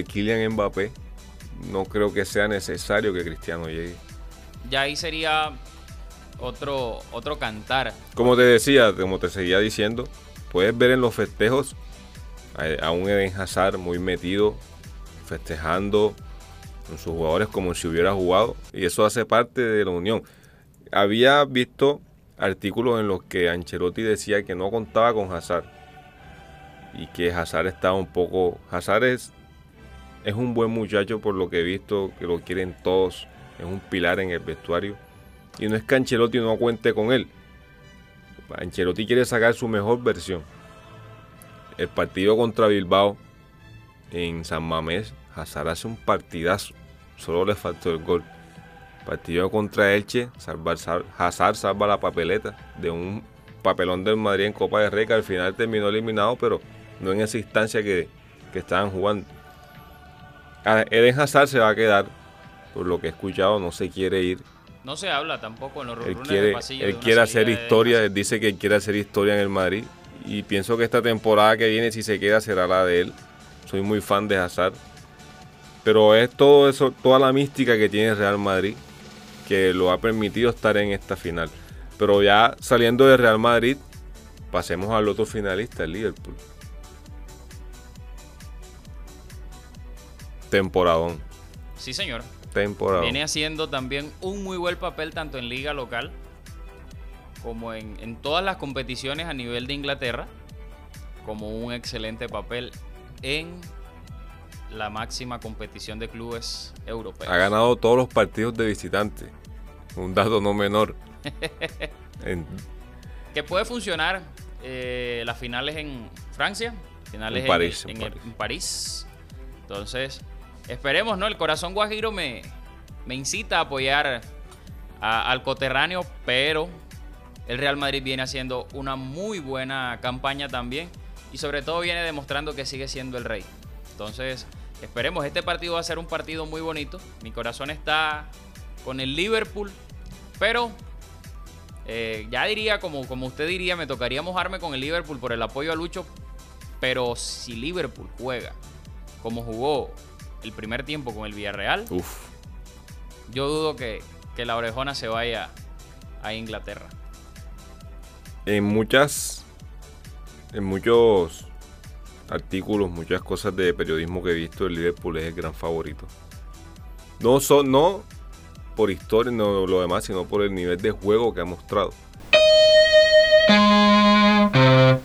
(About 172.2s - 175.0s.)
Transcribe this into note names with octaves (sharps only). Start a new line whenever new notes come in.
D#5
G#3
C3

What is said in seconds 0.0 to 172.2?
Kylian Mbappé, no creo que sea necesario que Cristiano llegue. Ya ahí sería otro, otro cantar. Como te decía, como te seguía diciendo, puedes ver en los festejos a, un Eden Hazard muy metido, festejando con sus jugadores como si hubiera jugado, y eso hace parte de la unión. Había visto artículos en los que Ancelotti decía que no contaba con Hazard y que Hazard estaba un poco... Hazard es, es un buen muchacho por lo que he visto, que lo quieren todos, es un pilar en el vestuario y no es que Ancelotti no cuente con él. Ancelotti quiere sacar su mejor versión. El partido contra Bilbao en San Mamés, Hazard hace un partidazo, solo le faltó el gol. Partido contra Elche, salvar, Hazard salva la papeleta de un papelón del Madrid en Copa de Rey que al final terminó eliminado, pero no en esa instancia que, estaban jugando. Eden Hazard se va a quedar, por lo que he escuchado, no se quiere ir. No se habla tampoco en los Él quiere, él quiere hacer historia, él dice que quiere hacer historia en el Madrid. Y pienso que esta temporada que viene, si se queda, será la de él. Soy muy fan de Hazard. Pero es todo eso, toda la mística que tiene Real Madrid que lo ha permitido estar en esta final. Pero ya saliendo de Real Madrid, pasemos al otro finalista, el Liverpool. Temporadón. Sí, señor. Temporada. Viene haciendo también un muy buen papel tanto en liga local como en, en todas las competiciones a nivel de Inglaterra, como un excelente papel en la máxima competición de clubes europeos. Ha ganado todos los partidos de visitante un dato no menor. Que puede funcionar eh, las finales en Francia, finales en París. En, París. Entonces, esperemos, ¿no? El corazón guajiro me, me incita a apoyar al coterráneo, pero el Real Madrid viene haciendo una muy buena campaña también y sobre todo viene demostrando que sigue siendo el rey. Entonces, esperemos, este partido va a ser un partido muy bonito. Mi corazón está con el Liverpool, pero Eh, ya diría, como, como usted diría, me tocaría mojarme con el Liverpool por el apoyo a Lucho. Pero si Liverpool juega como jugó el primer tiempo con el Villarreal, yo dudo que, que la orejona se vaya a Inglaterra. En muchas. En muchos artículos, muchas cosas de periodismo que he visto, el Liverpool es el gran favorito. No, son, no por historia, no lo demás, sino por el nivel de juego que ha mostrado.